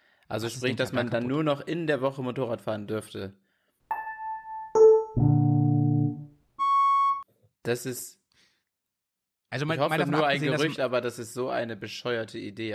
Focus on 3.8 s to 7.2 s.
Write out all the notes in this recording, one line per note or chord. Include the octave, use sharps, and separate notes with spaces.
A5
A4
A#2 D3
C#6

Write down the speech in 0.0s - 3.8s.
Also ist sprich, dass da man dann kaputt? nur noch in der Woche Motorrad fahren dürfte.